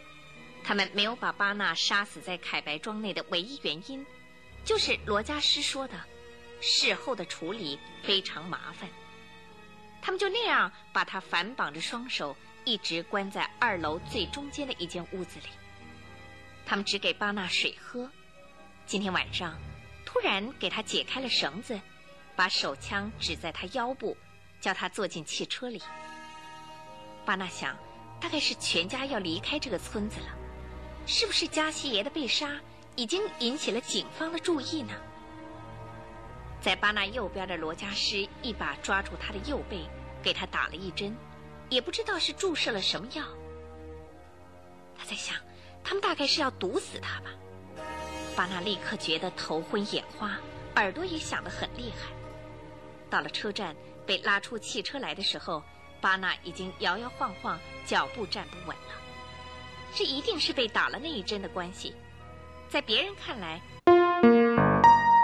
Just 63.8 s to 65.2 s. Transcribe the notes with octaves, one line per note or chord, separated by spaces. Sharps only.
F4
A#3
G1
A#5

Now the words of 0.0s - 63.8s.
他们没有把巴纳杀死在凯白庄内的唯一原因，就是罗家师说的，事后的处理非常麻烦。他们就那样把他反绑着双手，一直关在二楼最中间的一间屋子里。他们只给巴纳水喝。今天晚上，突然给他解开了绳子，把手枪指在他腰部，叫他坐进汽车里。巴纳想，大概是全家要离开这个村子了。是不是加西爷的被杀已经引起了警方的注意呢？在巴纳右边的罗家师一把抓住他的右背，给他打了一针，也不知道是注射了什么药。他在想，他们大概是要毒死他吧。巴纳立刻觉得头昏眼花，耳朵也响得很厉害。到了车站，被拉出汽车来的时候，巴纳已经摇摇晃晃，脚步站不稳了。这一定是被打了那一针的关系，在别人看来，